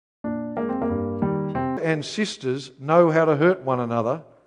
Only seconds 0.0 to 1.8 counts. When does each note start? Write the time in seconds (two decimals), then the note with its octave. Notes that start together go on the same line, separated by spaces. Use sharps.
0.24 A#2 D4
0.57 G#3 A#3
0.69 C4
0.82 A#3
0.89 G2
1.22 D#3 G3
1.55 C3 C4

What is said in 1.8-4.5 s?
and sisters know how to hurt one another